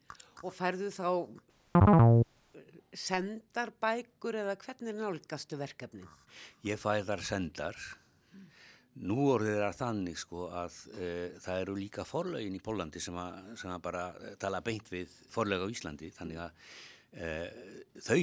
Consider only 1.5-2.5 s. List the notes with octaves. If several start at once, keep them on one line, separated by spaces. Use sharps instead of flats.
F3
G2
G#3
E3
A#2